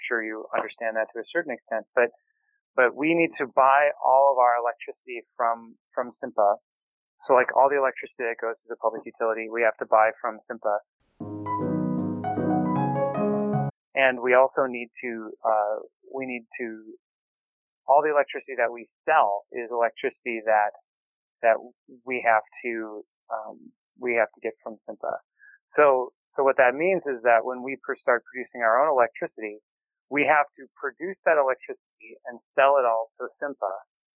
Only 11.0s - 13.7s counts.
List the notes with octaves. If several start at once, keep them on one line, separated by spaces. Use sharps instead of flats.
G#2
B5
D#3 F#3 B3 D#4
G#2
F#5
D#3 F#3 B3 D#4
F#5
B5
C#3 G#5
C#5
G#3 C#4 D#5
D#5
C#3 F#5